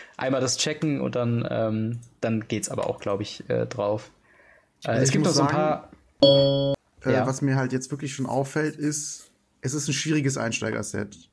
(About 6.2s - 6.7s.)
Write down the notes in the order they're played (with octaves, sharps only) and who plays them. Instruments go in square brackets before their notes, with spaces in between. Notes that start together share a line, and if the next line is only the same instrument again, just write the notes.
[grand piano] C#3 [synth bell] C#5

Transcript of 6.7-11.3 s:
Äh, ja. Was mir halt jetzt wirklich schon auffällt, ist, es ist ein schwieriges Einsteigerset.